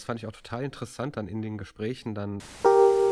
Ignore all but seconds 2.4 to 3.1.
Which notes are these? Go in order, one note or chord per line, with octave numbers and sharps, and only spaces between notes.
G4 A#4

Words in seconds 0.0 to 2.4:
fand ich auch total interessant, dann in den Gesprächen dann